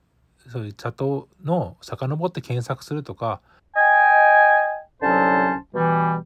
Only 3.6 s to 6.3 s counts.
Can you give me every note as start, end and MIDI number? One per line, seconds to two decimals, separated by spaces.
3.76 4.81 75
3.76 4.81 79
3.76 4.81 80
5.02 5.56 36
5.02 5.56 50
5.02 5.56 54
5.02 5.56 61
5.02 5.56 72
5.02 5.56 81
5.75 6.17 47
5.75 6.17 52
5.75 6.17 55